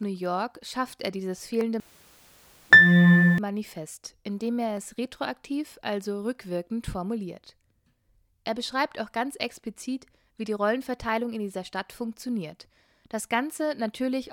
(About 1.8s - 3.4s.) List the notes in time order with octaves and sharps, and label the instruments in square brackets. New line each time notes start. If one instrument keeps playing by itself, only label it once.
[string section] F3 [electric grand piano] A6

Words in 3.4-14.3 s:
Manifest, indem er es retroaktiv, also rückwirkend formuliert. Er beschreibt auch ganz explizit, wie die Rollenverteilung in dieser Stadt funktioniert. Das Ganze natürlich